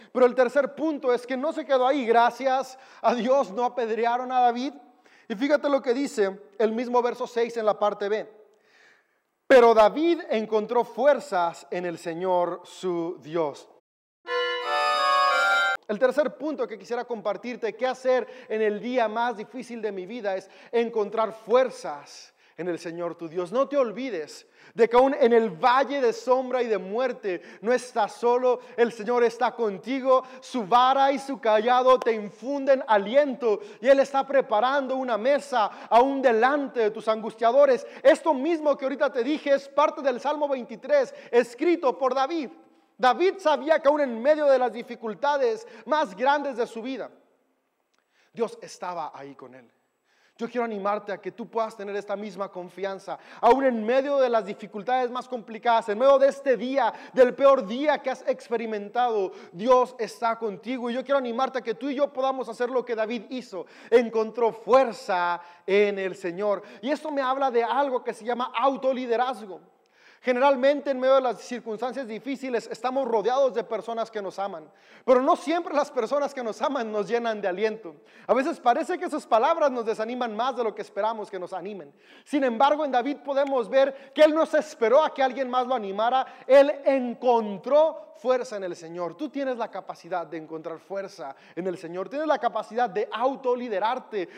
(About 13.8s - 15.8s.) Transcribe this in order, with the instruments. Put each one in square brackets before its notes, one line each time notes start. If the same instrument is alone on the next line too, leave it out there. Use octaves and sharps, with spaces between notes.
[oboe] F4 [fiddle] B4
[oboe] A4 [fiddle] D5 [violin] F#5 D#6
[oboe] C#5
[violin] C5 G5 [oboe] F5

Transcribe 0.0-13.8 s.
Pero el tercer punto es que no se quedó ahí, gracias a Dios no apedrearon a David. Y fíjate lo que dice el mismo verso 6 en la parte B. Pero David encontró fuerzas en el Señor su Dios.